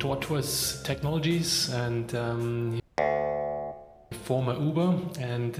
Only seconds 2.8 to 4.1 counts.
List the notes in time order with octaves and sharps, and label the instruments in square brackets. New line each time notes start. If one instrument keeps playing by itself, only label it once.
[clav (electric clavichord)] D2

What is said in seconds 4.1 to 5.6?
former Uber, and